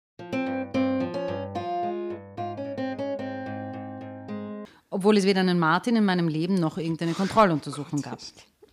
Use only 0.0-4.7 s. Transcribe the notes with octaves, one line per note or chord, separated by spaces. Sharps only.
F3
C4
G2
G2 C4
F3
C#4
G2
F3 F4
G#3
G2
G#2 F4
C#4
G#2
C4
G#3
C#4
G#2 C4
G#2
G#2
G#2
G#3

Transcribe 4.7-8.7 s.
obwohl es weder einen Martin in meinem Leben noch irgendeine Kontrolluntersuchung gab.